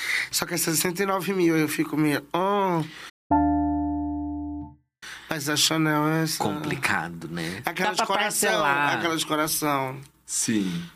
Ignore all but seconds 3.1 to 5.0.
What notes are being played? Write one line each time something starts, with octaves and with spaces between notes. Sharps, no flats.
D#2 D4 F5 A5